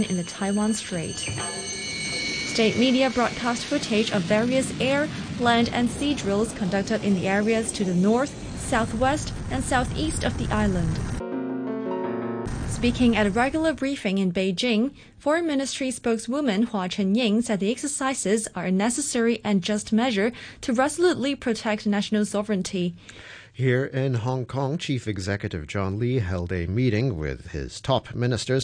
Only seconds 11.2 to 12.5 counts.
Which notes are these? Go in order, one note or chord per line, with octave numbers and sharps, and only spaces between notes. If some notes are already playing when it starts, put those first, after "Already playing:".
Already playing: F#3 A#3 C5
C3
C3
A3
F#3
A#5
A#2
A#2